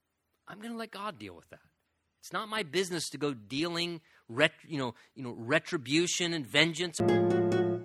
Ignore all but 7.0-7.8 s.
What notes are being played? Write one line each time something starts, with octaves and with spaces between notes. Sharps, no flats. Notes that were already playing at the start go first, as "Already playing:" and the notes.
Already playing: A2 F3 G#3
G#4
F#4
F#4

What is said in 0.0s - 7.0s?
I'm going to let God deal with that. It's not my business to go dealing, ret, you know, you know, retribution and vengeance